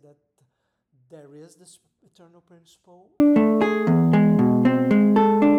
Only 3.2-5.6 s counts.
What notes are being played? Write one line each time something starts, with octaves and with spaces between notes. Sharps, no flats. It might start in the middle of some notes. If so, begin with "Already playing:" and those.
Already playing: D4
A3
G#4
E2
G#3
B2
C4
G#3
A4
D4